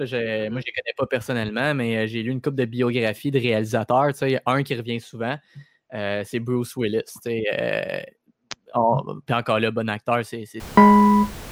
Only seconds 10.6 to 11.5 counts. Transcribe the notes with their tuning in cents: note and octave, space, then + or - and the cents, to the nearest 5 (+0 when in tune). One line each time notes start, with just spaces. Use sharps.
G#3 +0 B5 +0